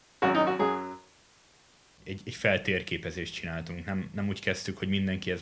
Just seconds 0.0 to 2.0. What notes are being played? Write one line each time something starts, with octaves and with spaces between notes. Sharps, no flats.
G#1 F#2 F#3 F#4
D#4
F#4
F#2 F#3 G#4